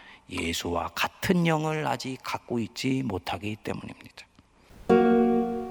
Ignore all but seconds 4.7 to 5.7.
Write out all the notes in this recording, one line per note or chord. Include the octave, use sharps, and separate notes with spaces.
A#3 F#4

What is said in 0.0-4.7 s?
예수와 같은 영을 아직 갖고 있지 못하기 때문입니다.